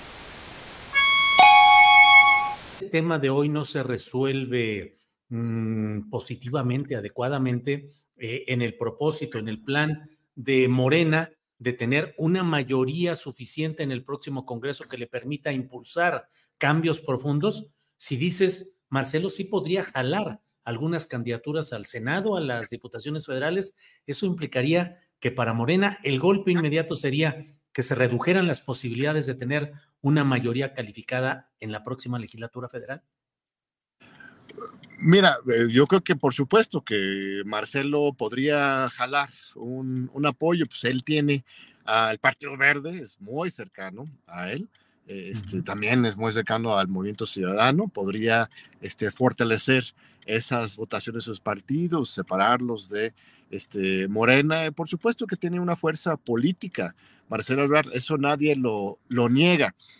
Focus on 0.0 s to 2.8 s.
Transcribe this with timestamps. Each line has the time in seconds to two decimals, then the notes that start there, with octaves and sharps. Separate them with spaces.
0.95 C#6
1.39 F#5 G#5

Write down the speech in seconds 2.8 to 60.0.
tema de hoy no se resuelve mm, positivamente, adecuadamente, eh, en el propósito, en el plan de Morena, de tener una mayoría suficiente en el próximo Congreso que le permita impulsar cambios profundos, si dices, Marcelo sí podría jalar algunas candidaturas al Senado, a las diputaciones federales, eso implicaría que para Morena el golpe inmediato sería que se redujeran las posibilidades de tener una mayoría calificada en la próxima legislatura federal? Mira, eh, yo creo que por supuesto que Marcelo podría jalar un, apoyo, pues él tiene al Partido Verde, es muy cercano a él, este, también es muy cercano al movimiento ciudadano, podría este, fortalecer esas votaciones de sus partidos, separarlos de este, Morena, por supuesto que tiene una fuerza política, Marcelo Ebrard, eso nadie lo, lo niega,